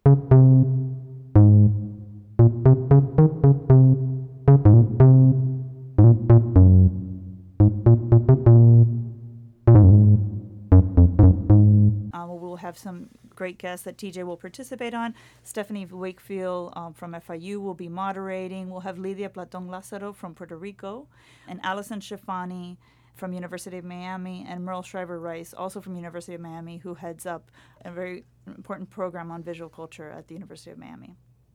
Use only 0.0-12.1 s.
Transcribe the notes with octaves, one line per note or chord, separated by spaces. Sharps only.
C#3
C3
G#2
A#2
C3
C#3
D#3
C#3
C3
C#3
G#2
A#2
C3
G#2
A#2
A#2
F#2
G#2
A#2
A#2
C3
A#2
A#2
G#2
F#2
G#2
F#2
F2
G#2
F#2
G#2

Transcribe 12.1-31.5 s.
Um, we'll have some great guests that TJ will participate on. Stephanie Wakefield um, from FIU will be moderating. We'll have Lydia Platon Lazaro from Puerto Rico, and Allison Schifani from University of Miami, and Merle Shriver Rice, also from University of Miami, who heads up a very important program on visual culture at the University of Miami.